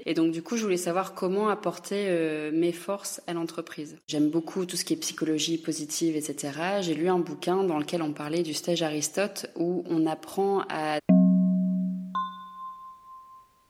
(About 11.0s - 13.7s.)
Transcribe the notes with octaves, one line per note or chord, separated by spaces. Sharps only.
F#3
C6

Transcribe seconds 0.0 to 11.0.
Et donc du coup, je voulais savoir comment apporter euh, mes forces à l'entreprise. J'aime beaucoup tout ce qui est psychologie positive, etc. J'ai lu un bouquin dans lequel on parlait du stage Aristote où on apprend à